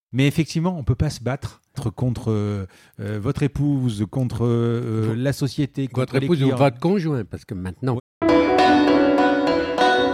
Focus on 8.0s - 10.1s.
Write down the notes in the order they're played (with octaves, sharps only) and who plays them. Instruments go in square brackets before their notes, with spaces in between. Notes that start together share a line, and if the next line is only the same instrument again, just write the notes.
[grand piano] E4
[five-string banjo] E3 [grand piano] D4
[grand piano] F#4
[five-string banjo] B3 F#4
[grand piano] D4
[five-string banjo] E3 [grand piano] C#4
[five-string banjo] B3 F#4
E3
B3 F#4
[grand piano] C#4